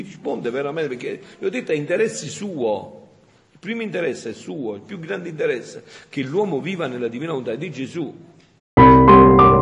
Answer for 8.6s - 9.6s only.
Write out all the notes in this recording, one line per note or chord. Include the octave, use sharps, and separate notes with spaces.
C2 B5
C3 G3 C6
D6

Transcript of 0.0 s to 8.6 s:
vi risponde veramente perché, vi ho detto, è interesse suo. Il primo interesse è suo, il più grande interesse, che l'uomo viva nella divina volontà di Gesù.